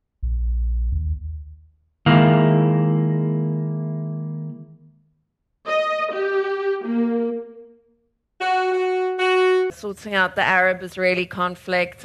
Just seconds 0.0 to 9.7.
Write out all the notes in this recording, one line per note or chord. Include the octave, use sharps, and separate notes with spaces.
A#1
D#2
D#3 G#3 A#3 E4 F5
D#5
G4
A#3
F#4
F#4
F#4